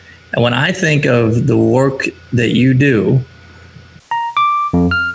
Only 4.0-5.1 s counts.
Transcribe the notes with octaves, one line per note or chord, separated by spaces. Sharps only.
A#5
D6
F2
F6